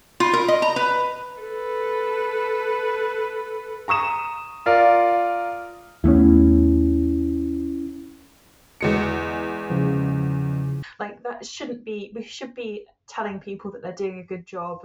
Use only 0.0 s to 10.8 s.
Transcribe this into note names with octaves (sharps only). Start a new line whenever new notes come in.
F4
A#4
D#5
A#5
B4
A4 B4
A#5 C#6 D#6 E7
F4 A#4 D5 F5
D#2 A3 B3 C#4 E4
E2 G#3 C#7
C#3 F3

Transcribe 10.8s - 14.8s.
Like, that shouldn't be, we should be telling people that they're doing a good job